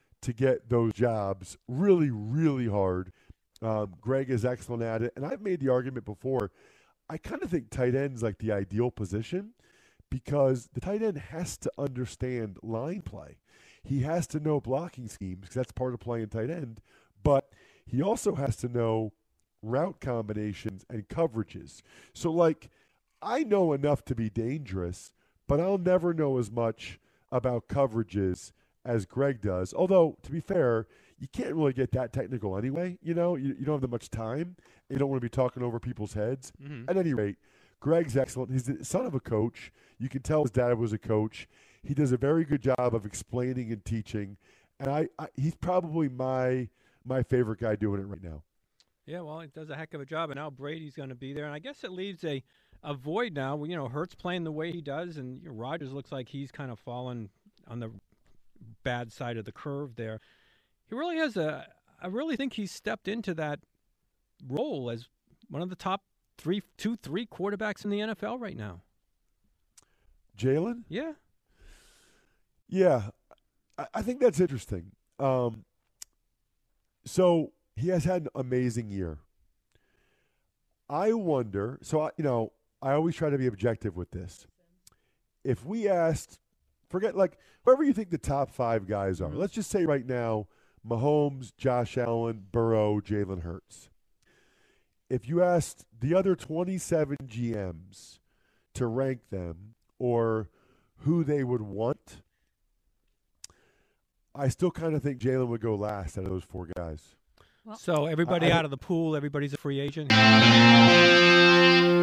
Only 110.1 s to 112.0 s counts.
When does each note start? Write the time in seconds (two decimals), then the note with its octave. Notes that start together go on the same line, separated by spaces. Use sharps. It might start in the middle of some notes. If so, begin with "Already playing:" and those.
Already playing: A2 C4
110.42 A#2
110.88 F3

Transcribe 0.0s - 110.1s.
to get those jobs, really, really hard. Um, Greg is excellent at it, and I've made the argument before. I kind of think tight end's like the ideal position because the tight end has to understand line play. He has to know blocking schemes because that's part of playing tight end, but he also has to know route combinations and coverages. So, like, I know enough to be dangerous, but I'll never know as much about coverages as Greg does. Although, to be fair, you can't really get that technical anyway. You know, you, you don't have that much time. You don't want to be talking over people's heads. Mhm. At any rate, Greg's excellent. He's the son of a coach. You can tell his dad was a coach. He does a very good job of explaining and teaching, and I, I he's probably my my favorite guy doing it right now. Yeah, well, it does a heck of a job, and now Brady's going to be there, and I guess it leaves a a void now. You know, Hurts playing the way he does, and you know, Rodgers looks like he's kind of fallen on the bad side of the curve there. He really has a. I really think he's stepped into that role as one of the top three, two, three quarterbacks in the NFL right now. Jalen? Yeah. Yeah, I, I think that's interesting. Um, so he has had an amazing year. I wonder. So I, you know, I always try to be objective with this. If we asked, forget like whoever you think the top five guys are. Mm-hmm. Let's just say right now, Mahomes, Josh Allen, Burrow, Jalen Hurts. If you asked the other 27 GMs to rank them or who they would want, I still kind of think Jalen would go last out of those four guys. So everybody I- out of the pool, everybody's a free agent.